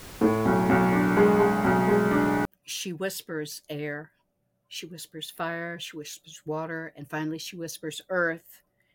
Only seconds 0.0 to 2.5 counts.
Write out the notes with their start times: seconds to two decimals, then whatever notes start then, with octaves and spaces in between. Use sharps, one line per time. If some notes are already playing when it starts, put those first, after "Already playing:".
0.21 A2
0.45 B1
0.69 B1
0.93 D4
1.17 G#3
1.40 G#3
1.64 B1
1.88 G#3
2.11 D4